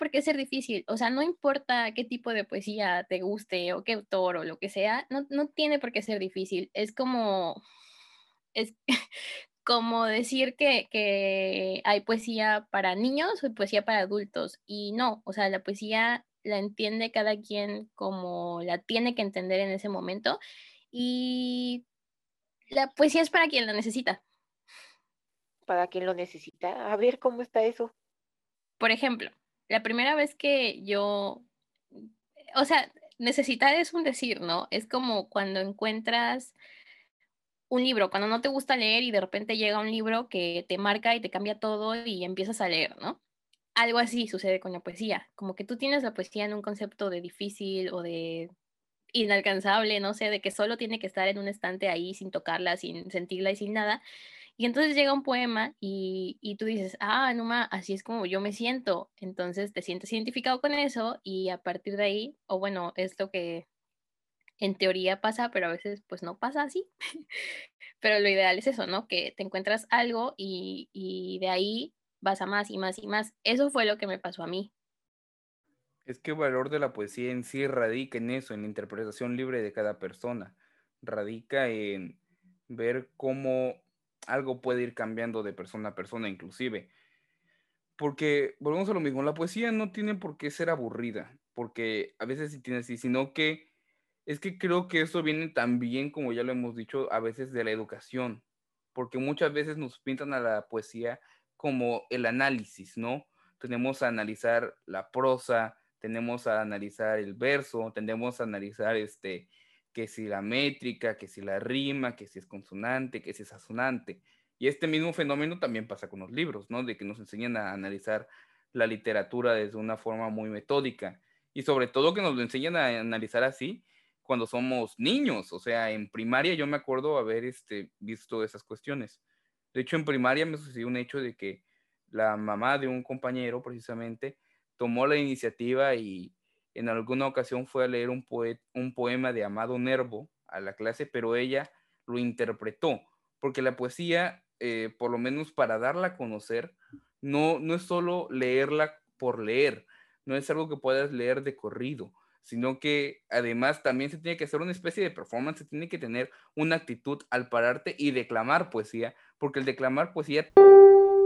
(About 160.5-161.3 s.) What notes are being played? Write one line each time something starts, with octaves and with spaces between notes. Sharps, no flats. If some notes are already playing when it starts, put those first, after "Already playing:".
G4